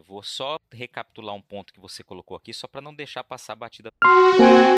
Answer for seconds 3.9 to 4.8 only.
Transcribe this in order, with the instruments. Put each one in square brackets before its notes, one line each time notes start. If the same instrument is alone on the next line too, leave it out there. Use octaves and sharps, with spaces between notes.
[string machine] F#4 [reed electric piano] C6 F6
[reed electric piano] A#3 [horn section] C4 G#5